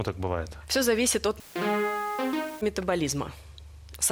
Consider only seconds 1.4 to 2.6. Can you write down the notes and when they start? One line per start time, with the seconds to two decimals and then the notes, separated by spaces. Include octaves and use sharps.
1.56 F3
1.62 G#3 G#4
2.19 C4
2.33 D#4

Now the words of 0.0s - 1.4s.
так бывает? Все зависит от